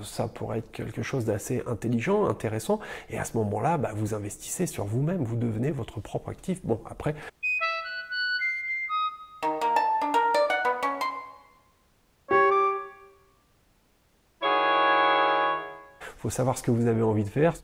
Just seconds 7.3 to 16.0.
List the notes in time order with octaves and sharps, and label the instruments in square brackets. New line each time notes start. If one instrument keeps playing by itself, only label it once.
[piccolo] D#7
E5
F#6
F#6
C7
C7
D#6
[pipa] D#3
A#3
A5
D4
A#4
D5
F#5
B3
C#4
C6
[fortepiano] G4 [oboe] C#5
[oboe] D6
[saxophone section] D#3 E4 F#4 G#4 C#5